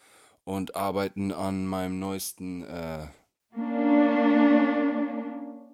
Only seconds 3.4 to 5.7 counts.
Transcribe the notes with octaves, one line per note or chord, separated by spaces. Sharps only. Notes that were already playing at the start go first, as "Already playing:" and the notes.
A#3 C#4 D4